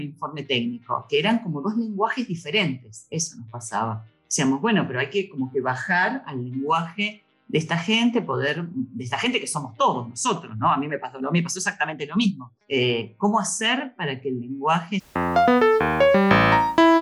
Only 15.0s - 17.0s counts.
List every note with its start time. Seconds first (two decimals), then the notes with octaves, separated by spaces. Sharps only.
15.15 F2
15.36 F5
15.48 B3
15.61 A4
15.80 D#2
16.00 C#5
16.14 G3
16.31 A1
16.52 A#5
16.78 E4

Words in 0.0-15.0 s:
informe técnico, que eran como dos lenguajes diferentes, eso nos pasaba decíamos, bueno, pero hay que como que bajar al lenguaje de esta gente, poder, de esta gente que somos todos nosotros, ¿no? A mí me pasó, a mí pasó exactamente lo mismo. Eh, ¿Cómo hacer para que el lenguaje